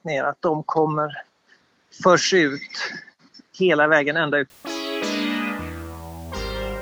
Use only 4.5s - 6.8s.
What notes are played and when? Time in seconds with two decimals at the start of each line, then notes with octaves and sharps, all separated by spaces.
4.65 C#4 E4 G#4
5.01 G#3 A#3 D4 B4 D#5
5.59 E2
6.32 G#1 G3 A#4 C5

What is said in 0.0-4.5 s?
ner, att de kommer förs ut hela vägen ända ut